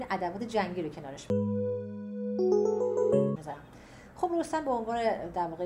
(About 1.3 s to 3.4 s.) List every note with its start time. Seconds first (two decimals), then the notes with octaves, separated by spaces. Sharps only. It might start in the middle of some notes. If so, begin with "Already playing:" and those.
Already playing: G#2 G#3 B4
2.39 F#4
2.52 G#4
2.65 A4
2.80 B4
2.97 B4
3.12 C#3 G#3 C#5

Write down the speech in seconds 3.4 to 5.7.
می‌ذارم. خب رستم به عنوان در واقع